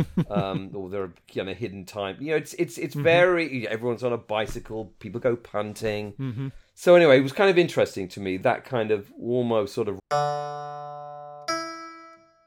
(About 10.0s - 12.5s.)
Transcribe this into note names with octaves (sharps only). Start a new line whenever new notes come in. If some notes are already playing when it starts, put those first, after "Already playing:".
D3
E4